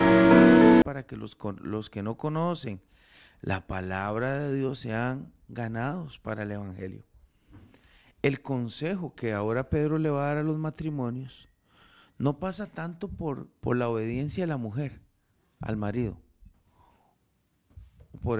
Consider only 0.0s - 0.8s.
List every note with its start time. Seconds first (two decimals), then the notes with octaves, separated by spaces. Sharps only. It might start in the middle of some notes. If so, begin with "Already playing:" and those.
Already playing: A#2 F#3 A#3 C#4 E4 A#4
0.31 D3 F#3 B3 E4
0.61 A4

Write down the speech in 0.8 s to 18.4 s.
para que los, los que no conocen la palabra de Dios sean ganados para el Evangelio. El consejo que ahora Pedro le va a dar a los matrimonios no pasa tanto por, por la obediencia de la mujer al marido, por